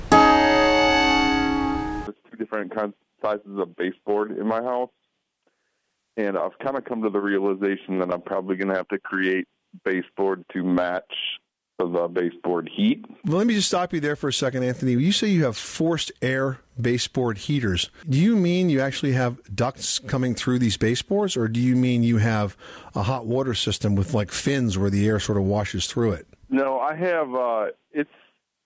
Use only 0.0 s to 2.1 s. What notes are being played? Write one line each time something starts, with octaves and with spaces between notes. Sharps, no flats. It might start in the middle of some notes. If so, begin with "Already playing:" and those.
C#4 D#4 G#4 F#5 A5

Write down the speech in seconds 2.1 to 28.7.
is two different kinds sizes of baseboard in my house, and I've kind of come to the realization that I'm probably going to have to create baseboard to match the baseboard heat. Well, let me just stop you there for a second, Anthony. You say you have forced air baseboard heaters. Do you mean you actually have ducts coming through these baseboards, or do you mean you have a hot water system with like fins where the air sort of washes through it? No, I have. Uh, it's